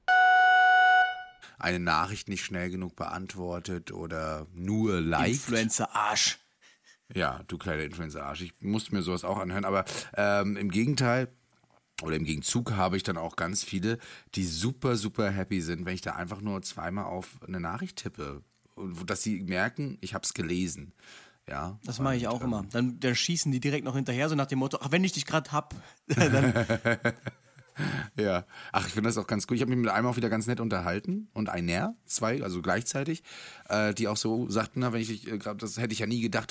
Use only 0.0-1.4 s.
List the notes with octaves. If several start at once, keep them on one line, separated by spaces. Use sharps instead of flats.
F#5